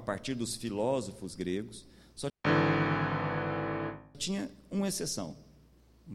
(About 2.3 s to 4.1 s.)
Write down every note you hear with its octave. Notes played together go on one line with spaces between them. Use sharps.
G#1 D3 E3